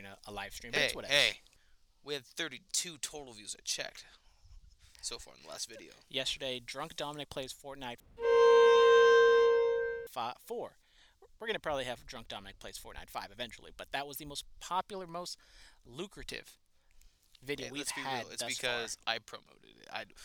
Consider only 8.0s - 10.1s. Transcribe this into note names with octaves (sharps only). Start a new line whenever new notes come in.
A#4 C5